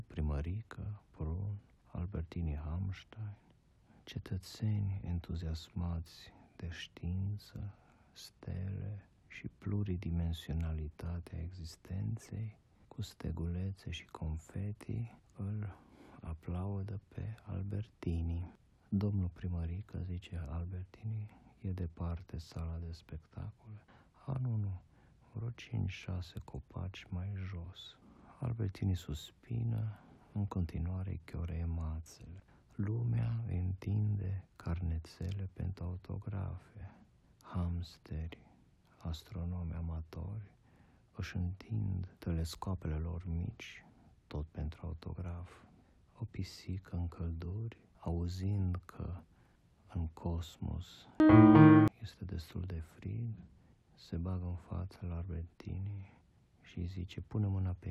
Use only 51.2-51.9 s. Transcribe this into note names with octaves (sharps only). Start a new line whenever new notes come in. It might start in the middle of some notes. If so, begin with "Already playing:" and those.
Already playing: D#4
A2
D#3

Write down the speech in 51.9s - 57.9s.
este destul de frig, se bagă în fața la Albertini și zice, pune mâna pe